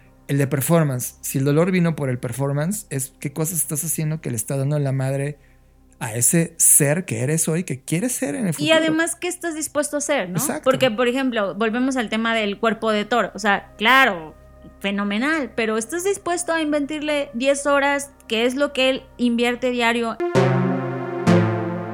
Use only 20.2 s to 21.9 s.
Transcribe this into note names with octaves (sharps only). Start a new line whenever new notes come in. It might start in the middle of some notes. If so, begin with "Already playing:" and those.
Already playing: F4
C3 F#3
A2 F3